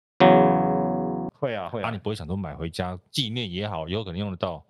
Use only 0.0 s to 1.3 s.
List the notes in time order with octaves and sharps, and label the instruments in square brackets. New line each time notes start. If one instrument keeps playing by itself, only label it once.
[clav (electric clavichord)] E2 C#3 F#3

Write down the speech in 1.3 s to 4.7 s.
会啊，会啊。啊，你不会想说买回家纪念也好，以后可能用得到？